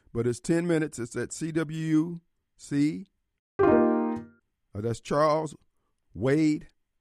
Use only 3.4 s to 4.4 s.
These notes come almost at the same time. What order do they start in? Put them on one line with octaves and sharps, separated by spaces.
G4 F4 D#4 A#3